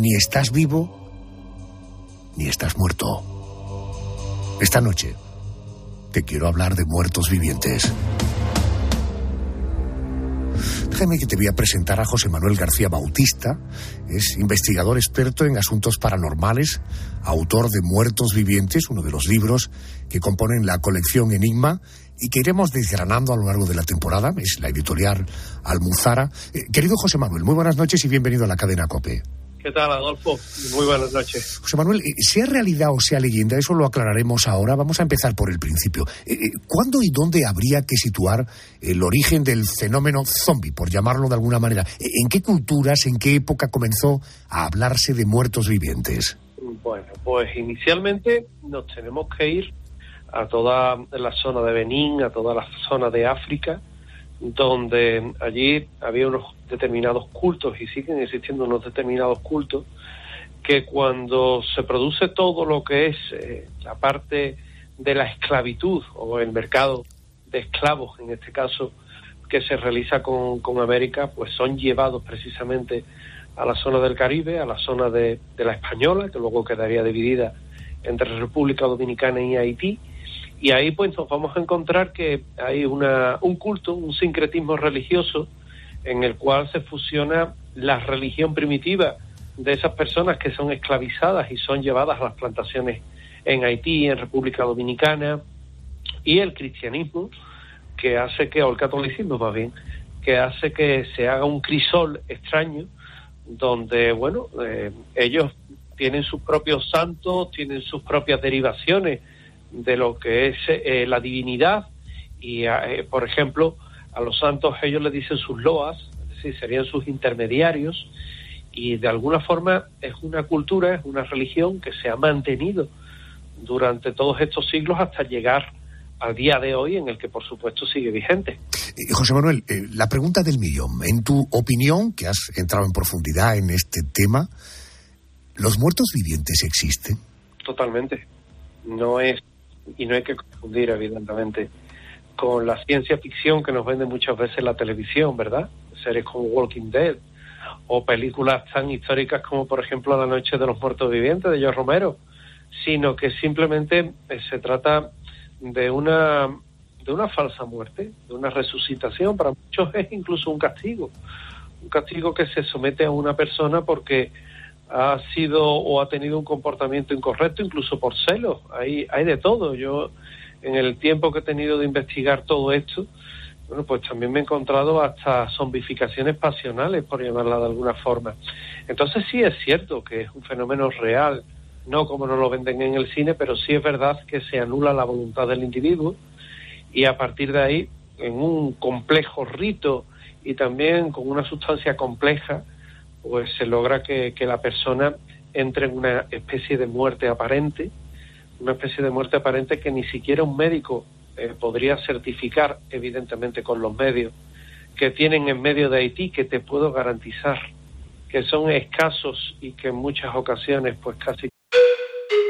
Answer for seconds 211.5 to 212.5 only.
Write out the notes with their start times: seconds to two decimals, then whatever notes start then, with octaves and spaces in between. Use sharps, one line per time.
211.73 B4
212.30 G#4